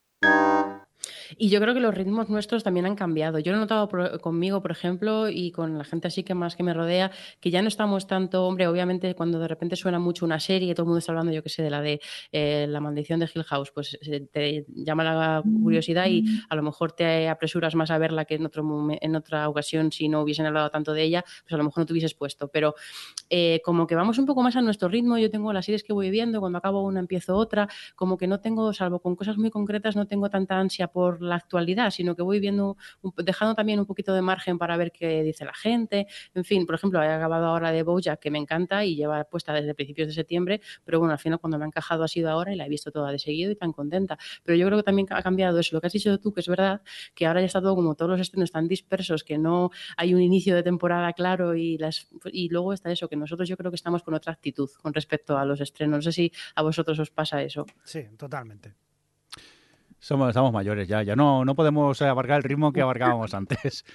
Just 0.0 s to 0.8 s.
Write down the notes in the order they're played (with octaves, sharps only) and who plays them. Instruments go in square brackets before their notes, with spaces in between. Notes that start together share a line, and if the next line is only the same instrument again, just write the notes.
[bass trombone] G2 [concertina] D#4 [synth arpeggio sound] G#6